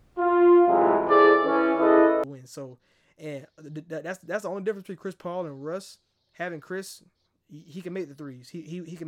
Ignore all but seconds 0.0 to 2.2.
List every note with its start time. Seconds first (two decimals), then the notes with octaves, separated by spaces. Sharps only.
0.19 F4
0.68 A2 C3 E3 F#3 G#3 A3
1.08 E4 G#4 A4 C5 D5
1.45 E3 C#4
1.79 E4 G#4 A4 B4 D#5